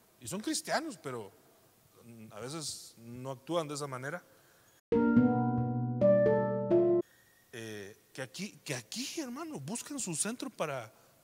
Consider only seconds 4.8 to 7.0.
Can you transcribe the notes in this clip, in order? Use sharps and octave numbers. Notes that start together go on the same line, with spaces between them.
A#3 D4 A#4
B2 B3
B2
G3 D5
A4
F4 E5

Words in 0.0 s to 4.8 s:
y son cristianos, pero a veces no actúan de esa manera.